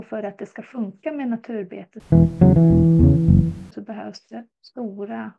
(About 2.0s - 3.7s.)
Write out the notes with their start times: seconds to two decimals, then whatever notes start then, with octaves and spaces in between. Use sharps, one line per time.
2.12 E1 E3
2.41 E2 C#3 F#3
2.56 E3
2.70 E1
2.99 E2 C#3
3.28 F#1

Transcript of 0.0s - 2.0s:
för att det ska funka med naturbete